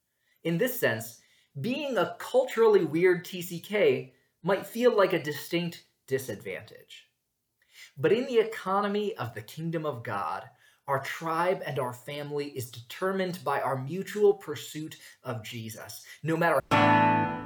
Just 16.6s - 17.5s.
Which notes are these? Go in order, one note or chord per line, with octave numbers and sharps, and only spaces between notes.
A2 E3 B3 D4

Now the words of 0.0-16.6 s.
In this sense, being a culturally weird TCK might feel like a distinct disadvantage. But in the economy of the kingdom of God, our tribe and our family is determined by our mutual pursuit of Jesus, no matter